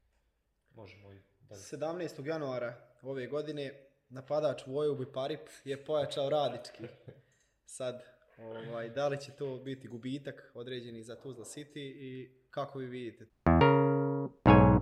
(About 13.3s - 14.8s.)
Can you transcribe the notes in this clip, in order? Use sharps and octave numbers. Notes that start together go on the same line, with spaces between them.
E2
C#3 A#4
B1 G#2 C#5 G#5